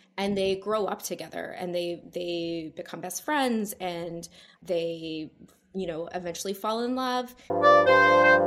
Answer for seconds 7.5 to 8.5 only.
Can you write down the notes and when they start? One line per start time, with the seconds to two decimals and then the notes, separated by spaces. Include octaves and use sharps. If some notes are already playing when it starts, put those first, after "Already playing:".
Already playing: G2 F3
7.62 D5
7.87 G2 F3 C5
8.23 C5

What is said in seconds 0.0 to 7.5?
and they grow up together and they they become best friends and they you know, eventually fall in love.